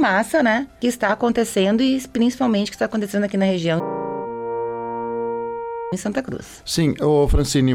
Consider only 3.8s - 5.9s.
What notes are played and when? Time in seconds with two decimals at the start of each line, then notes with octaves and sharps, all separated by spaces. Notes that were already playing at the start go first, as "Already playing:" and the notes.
Already playing: C#3 E3 G3 A#4
4.24 A#2 A#3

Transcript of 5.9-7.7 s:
em Santa Cruz. Sim, ô Francine,